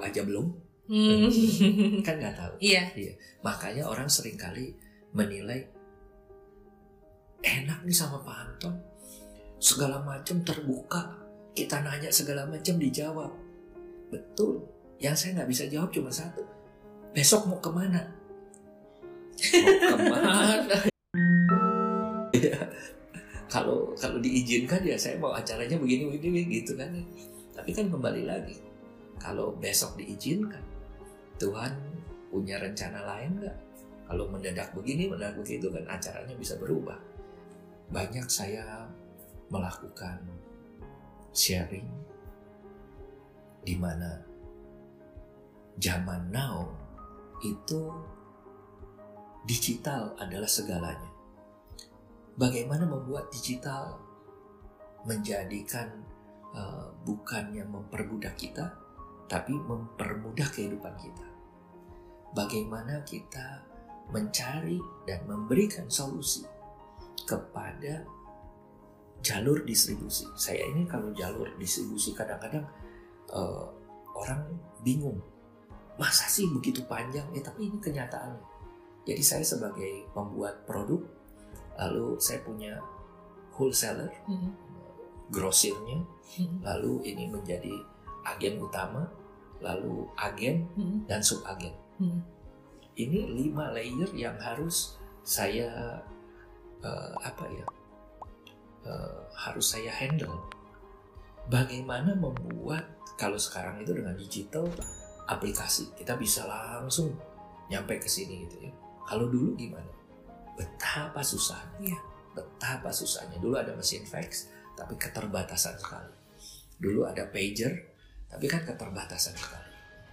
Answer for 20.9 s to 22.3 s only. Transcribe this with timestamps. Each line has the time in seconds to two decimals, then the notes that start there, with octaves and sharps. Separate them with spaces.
21.14 F3 G6 A6 A#6
21.49 F#3 A3 G4 A#4 E6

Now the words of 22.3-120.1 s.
ya? Kalau kalau diizinkan ya saya mau acaranya begini begini gitu kan. Tapi kan kembali lagi, kalau besok diizinkan, Tuhan punya rencana lain nggak? Kalau mendadak begini, mendadak begitu kan acaranya bisa berubah. Banyak saya melakukan sharing di mana zaman now itu digital adalah segalanya. Bagaimana membuat digital menjadikan uh, bukannya mempermudah kita, tapi mempermudah kehidupan kita bagaimana kita mencari dan memberikan solusi kepada jalur distribusi. Saya ini kalau jalur distribusi kadang-kadang uh, orang bingung, masa sih begitu panjang? Ya tapi ini kenyataan. Jadi saya sebagai pembuat produk, lalu saya punya wholesaler, Hmm. grosirnya, Hmm. lalu ini menjadi agen utama, lalu agen Hmm. dan subagen Hmm. ini lima layer yang harus saya eh, apa ya? Eh, harus saya handle. Bagaimana membuat kalau sekarang itu dengan digital aplikasi kita bisa langsung nyampe ke sini gitu ya. Kalau dulu gimana? Betapa susahnya. Iya. betapa susahnya. Dulu ada mesin fax tapi keterbatasan sekali. Dulu ada pager tapi kan keterbatasan sekali